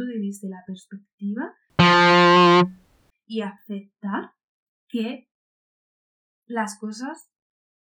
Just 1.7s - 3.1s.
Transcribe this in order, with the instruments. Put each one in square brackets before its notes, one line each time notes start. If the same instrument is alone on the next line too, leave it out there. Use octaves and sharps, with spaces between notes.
[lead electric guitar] F3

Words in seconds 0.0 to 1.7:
de vista y la perspectiva